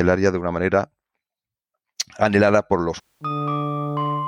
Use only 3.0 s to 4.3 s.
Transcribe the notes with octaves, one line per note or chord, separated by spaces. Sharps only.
D3 D#6
D6
C6